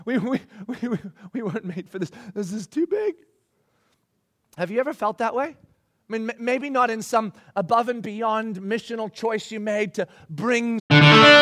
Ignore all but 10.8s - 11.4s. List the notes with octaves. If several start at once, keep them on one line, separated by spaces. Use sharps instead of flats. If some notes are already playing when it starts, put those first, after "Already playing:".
D3
D3
A3
D4